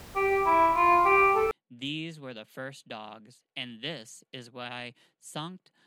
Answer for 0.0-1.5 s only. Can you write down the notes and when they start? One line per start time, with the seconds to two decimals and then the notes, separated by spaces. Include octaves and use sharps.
0.16 G4
0.46 E4
0.75 F4
1.05 G4
1.36 A4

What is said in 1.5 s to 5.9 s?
These were the first dogs, and this is why Sankt